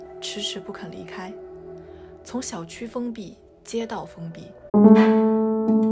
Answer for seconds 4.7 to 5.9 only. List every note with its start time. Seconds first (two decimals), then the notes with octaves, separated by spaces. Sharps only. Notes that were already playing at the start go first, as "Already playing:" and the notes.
4.74 G#3
4.84 A3
5.68 A3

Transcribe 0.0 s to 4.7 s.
迟迟不肯离开。从小区封闭、街道封闭，